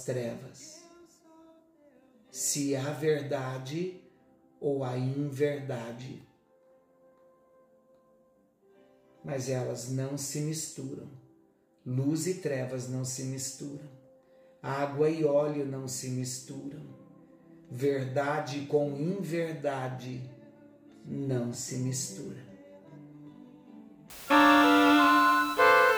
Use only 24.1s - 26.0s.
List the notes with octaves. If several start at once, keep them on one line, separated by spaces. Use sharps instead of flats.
D4 C#5 F5 A5 A#5 D6 E6
B4 E6
C6 F#6
A4 B4 C5 F5 C6 D6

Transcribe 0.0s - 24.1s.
trevas, se é a verdade ou a inverdade. Mas elas não se misturam Luz e trevas não se misturam. Água e óleo não se misturam. Verdade com inverdade não se mistura.